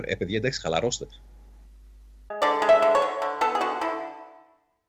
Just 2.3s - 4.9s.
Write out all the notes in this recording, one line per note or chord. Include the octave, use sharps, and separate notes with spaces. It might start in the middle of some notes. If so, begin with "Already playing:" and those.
Already playing: G#3
D3 D5
G#3
E5
D3
C#5
D3
D3
B3 A4
G#4
D3 F#4
D3 E4